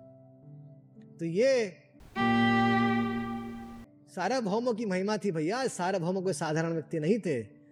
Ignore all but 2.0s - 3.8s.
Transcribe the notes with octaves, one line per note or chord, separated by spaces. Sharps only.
A#2 G4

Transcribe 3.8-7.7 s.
सार्वभौमों की महिमा थी भैया। सार्वभौम कोई साधारण व्यक्ति नहीं थे।